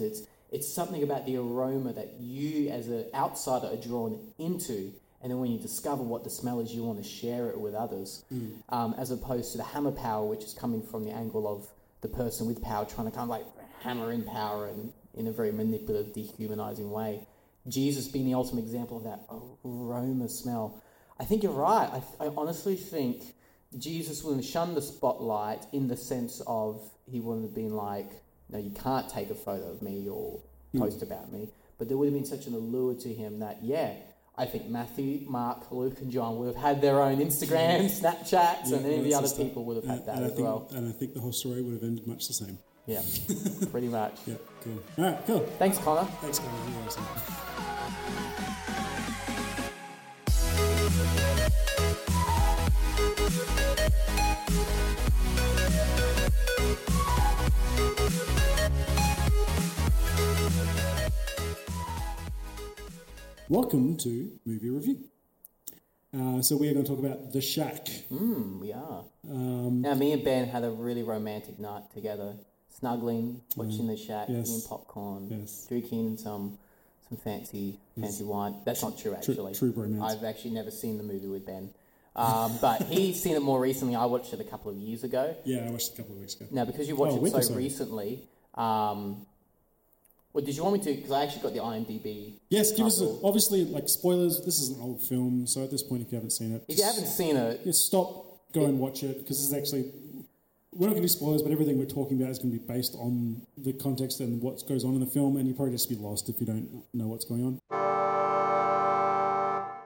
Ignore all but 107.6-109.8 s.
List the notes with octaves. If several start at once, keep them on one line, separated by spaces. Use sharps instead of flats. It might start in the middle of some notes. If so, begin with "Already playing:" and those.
A#2 D3 G3 F4 G4 A4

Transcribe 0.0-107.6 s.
It's it's something about the aroma that you as an outsider are drawn into. And then when you discover what the smell is, you want to share it with others, um, as opposed to the hammer power, which is coming from the angle of the person with power trying to kind of like hammer in power and in a very manipulative, dehumanizing way. Jesus being the ultimate example of that aroma smell. I think you're right. I, I honestly think Jesus wouldn't shun the spotlight in the sense of he wouldn't have been like, no, you can't take a photo of me or hmm. post about me. But there would have been such an allure to him that, yeah, I think Matthew, Mark, Luke, and John would have had their own Instagram, Snapchats, Yeah, and any of the other people would have had that as think, well. And I think the whole story would have ended much the same. Yeah, pretty much. Yeah, cool. All right, cool. Thanks, Connor. Thanks, guys. Welcome to Movie Review. Uh, so we are going to talk about The Shack. Mm, we are. Um, Now, me and Ben had a really romantic night together, snuggling, watching the shack, Yes. eating popcorn, Yes. drinking some some fancy fancy wine. That's not true, actually. true bromance. I've actually never seen the movie with Ben, um, but he's seen it more recently. I watched it a couple of years ago. yeah, I watched it a couple of weeks ago. Now, because you watched Oh, it so so. recently, um, well, did you want me to? Because I actually got the IMDb. Yes, give us a, obviously like spoilers. This is an old film, so at this point, if you haven't seen it, If you haven't seen it, just stop, go and watch it because this is actually we're not going to do spoilers, but everything we're talking about is going to be based on the context and what goes on in the film, and you probably just be lost if you don't know what's going on.